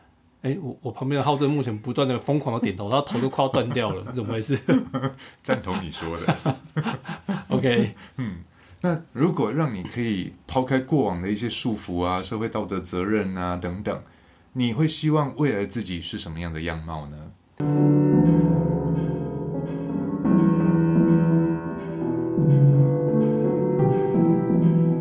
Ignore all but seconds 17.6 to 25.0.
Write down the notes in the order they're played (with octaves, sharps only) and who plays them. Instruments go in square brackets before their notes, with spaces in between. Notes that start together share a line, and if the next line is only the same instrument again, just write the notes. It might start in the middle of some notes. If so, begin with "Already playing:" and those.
Already playing: [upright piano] G1 D3 F#3
F#3
[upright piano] D2 [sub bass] E3
[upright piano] C#3
E1
E1
C#4
G2
[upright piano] E2 [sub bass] F#3
[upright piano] E2
[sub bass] E3 [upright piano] E4
[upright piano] E4
G3
B2
[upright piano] G1 [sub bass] C#3
[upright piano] G1
A3
F#3
[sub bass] B2 [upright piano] G4
[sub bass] E3 [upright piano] E4
[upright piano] B2 [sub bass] E3
[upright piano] B2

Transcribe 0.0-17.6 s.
哎，我我旁边的浩正目前不断的疯狂的点头，他头都快要断掉了，是 怎么回事？赞同你说的。OK，嗯，那如果让你可以抛开过往的一些束缚啊、社会道德责任啊等等，你会希望未来自己是什么样的样貌呢？